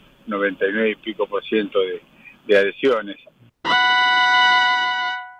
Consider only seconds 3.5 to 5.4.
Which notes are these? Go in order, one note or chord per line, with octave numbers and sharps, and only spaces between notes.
F#5 B5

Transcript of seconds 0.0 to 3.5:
99 y pico por ciento de, adhesiones.